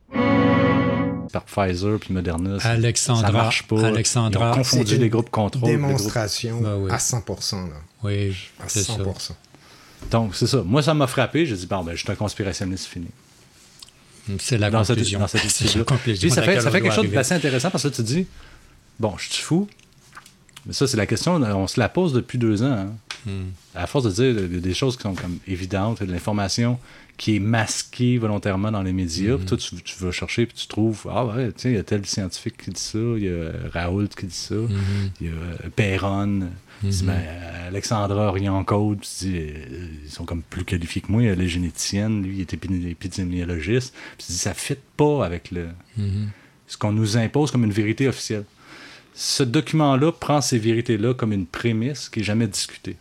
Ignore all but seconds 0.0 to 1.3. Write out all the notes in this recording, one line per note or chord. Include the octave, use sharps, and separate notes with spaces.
F2 A2 C3 B3 C#4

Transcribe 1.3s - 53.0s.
par Pfizer puis Moderna, ça, Alexandra- ça marche pas. Alexandra, Ils ont confondu les groupes contrôle. les groupes- Démonstration Ben oui. à 100 là. Oui, À c'est ça. 100 Donc, c'est ça. Moi, ça m'a frappé. J'ai dit, bon, ben, je suis un conspirationniste fini. C'est la dans conclusion. Cette, dans cette C'est la conclusion Puis ça fait, ça fait quelque chose arriver. d'assez intéressant parce que là, tu te dis, bon, je suis fou. Mais ça, c'est la question, on se la pose depuis deux ans. hein. Hmm. À force de dire des- choses qui sont comme évidentes, de l'information qui est masquée volontairement dans les médias, puis toi, tu, tu vas chercher, puis tu trouves, ah ouais, tiens, il y a tel scientifique qui dit ça, il y a Raoult qui dit ça, il y a Perron, Mhm. ben, euh, Alexandra dis, euh, ils sont comme plus qualifiés que moi, elle est généticienne, lui, il est épi- épidémiologiste, puis tu dis, ça ne fit pas avec le, Mhm. ce qu'on nous impose comme une vérité officielle. Ce document-là prend ces vérités-là comme une prémisse qui n'est jamais discutée.